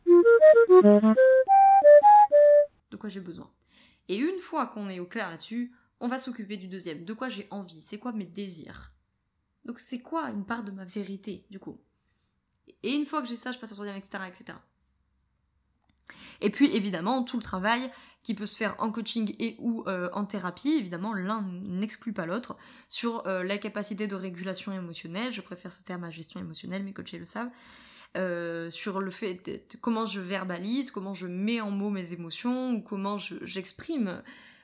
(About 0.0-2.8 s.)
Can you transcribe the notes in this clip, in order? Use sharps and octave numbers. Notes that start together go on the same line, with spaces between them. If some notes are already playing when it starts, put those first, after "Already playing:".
F4
A#4
D#5
A#4
F#4
G#3
A3
C5
G5
D5
G#5
D5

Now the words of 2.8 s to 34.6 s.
de quoi j'ai besoin? Et une fois qu'on est au clair là-dessus, on va s'occuper du deuxième, de quoi j'ai envie, c'est quoi mes désirs? Donc c'est quoi une part de ma vérité, du coup? Et une fois que j'ai ça, je passe au troisième, etc., etc. Et puis évidemment, tout le travail qui peut se faire en coaching et ou euh, en thérapie. Évidemment, l'un n'exclut pas l'autre. Sur euh, la capacité de régulation émotionnelle, je préfère ce terme à gestion émotionnelle, mes coachés le savent. Euh, sur le fait de, comment je verbalise, comment je mets en mots mes émotions, ou comment j'exprime.